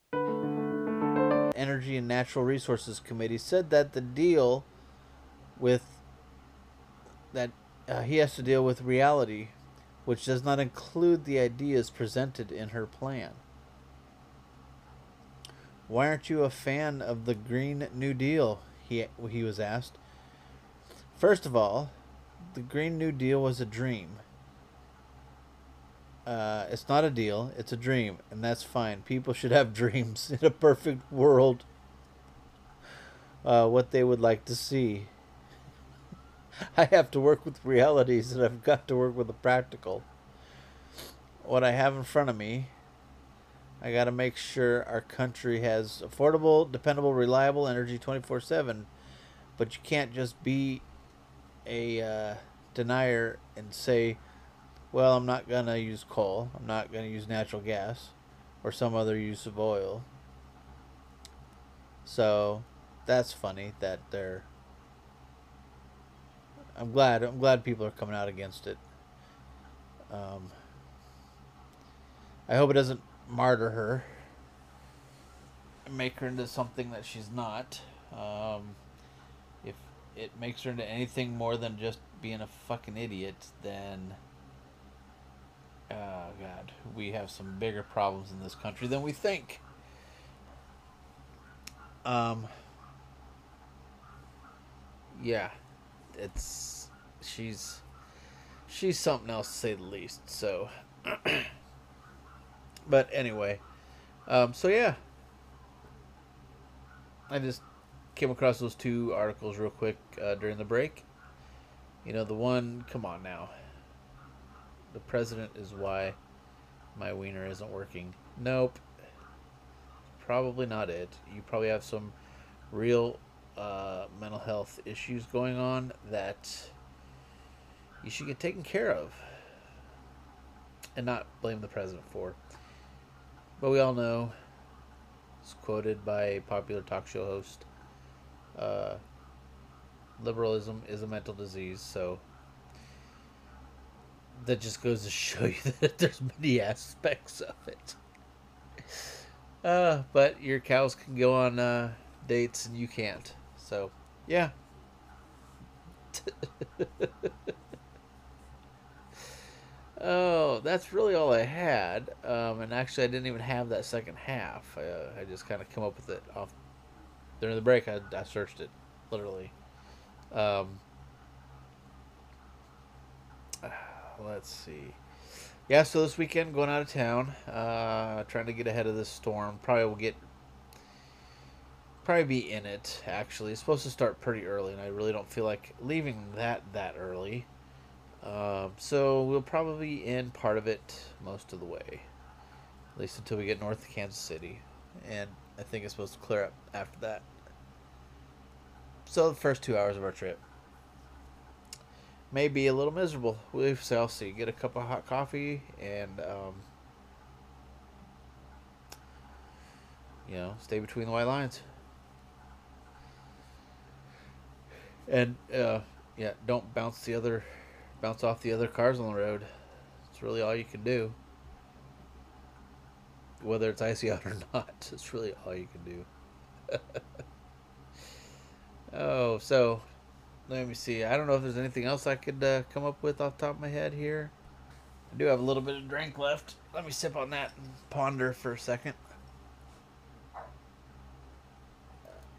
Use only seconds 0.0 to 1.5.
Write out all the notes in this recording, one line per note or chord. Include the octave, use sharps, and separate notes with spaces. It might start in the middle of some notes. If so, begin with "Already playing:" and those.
D3 B4
A3
D3
A3
D3
A3
D3 A4
D3 C5
A3 D5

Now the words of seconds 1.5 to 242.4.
Energy and Natural Resources Committee, said that the deal with that uh, he has to deal with reality, which does not include the ideas presented in her plan. Why aren't you a fan of the Green New Deal? He, he was asked. First of all, the Green New Deal was a dream. Uh, it's not a deal, it's a dream, and that's fine. People should have dreams in a perfect world. Uh, what they would like to see. I have to work with realities, and I've got to work with the practical. What I have in front of me I got to make sure our country has affordable, dependable, reliable energy 24 7. But you can't just be a uh, denier and say, well, I'm not going to use coal, I'm not going to use natural gas, or some other use of oil. So that's funny that they're. I'm glad. I'm glad people are coming out against it. Um, I hope it doesn't martyr her make her into something that she's not. Um, it makes her into anything more than just being a fucking idiot, then oh god, we have some bigger problems in this country than we think. Um, yeah, it's she's she's something else to say the least. So. But anyway, um, so yeah, I just came across those two articles real quick uh, during the break. You know, the one, come on now. The president is why my wiener isn't working. Nope. Probably not it. You probably have some real uh, mental health issues going on that you should get taken care of and not blame the president for. But we all know, it's quoted by a popular talk show host, uh, liberalism is a mental disease, so that just goes to show you that there's many aspects of it. Uh, but your cows can go on uh, dates and you can't. So, yeah. Oh, that's really all I had. Um, and actually, I didn't even have that second half. Uh, I just kind of come up with it off during the break, I, I searched it, literally. Um, let's see. Yeah, so this weekend going out of town, uh, trying to get ahead of this storm. Probably will get, probably be in it. Actually, it's supposed to start pretty early, and I really don't feel like leaving that that early. Uh, so we'll probably in part of it most of the way, at least until we get north of Kansas City, and I think it's supposed to clear up after that. So the first two hours of our trip may be a little miserable. We shall see. Get a cup of hot coffee and, um, you know, stay between the white lines. And uh, yeah, don't bounce the other, bounce off the other cars on the road. It's really all you can do. Whether it's icy out or not, it's really all you can do. oh, so let me see. I don't know if there's anything else I could uh, come up with off top of my head here. I do have a little bit of drink left. Let me sip on that and ponder for a second.